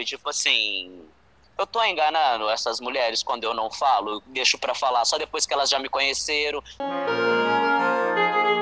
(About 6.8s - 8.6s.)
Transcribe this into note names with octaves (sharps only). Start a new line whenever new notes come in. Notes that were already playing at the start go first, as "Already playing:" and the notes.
Already playing: C#4
F3
A#2 A#4
G#3
C#4
A#3
F3
D#4
F3 G#4
A#3 G#4
G#4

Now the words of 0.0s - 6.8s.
Tipo assim, eu tô enganando essas mulheres quando eu não falo, deixo pra falar só depois que elas já me conheceram,